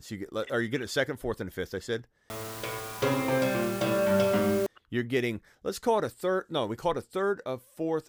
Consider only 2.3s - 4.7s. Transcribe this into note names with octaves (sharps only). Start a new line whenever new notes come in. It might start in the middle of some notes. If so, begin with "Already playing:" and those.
Already playing: A2
A2
C#3 C4
C3
G3
A#2
A2 G3
G2
G3
G#2